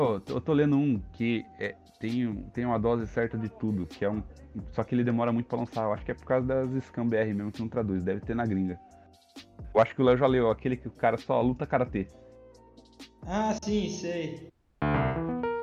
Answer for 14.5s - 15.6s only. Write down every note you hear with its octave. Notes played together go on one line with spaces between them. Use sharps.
D2
C2
E3
B3
A#4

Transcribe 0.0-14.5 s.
Oh, eu tô lendo um que é, tem, tem uma dose certa de tudo, que é um. Só que ele demora muito pra lançar. Eu acho que é por causa das Scam BR mesmo que não traduz, deve ter na gringa. Eu acho que o Léo já leu, aquele que o cara só luta karatê. Ah, sim, sei.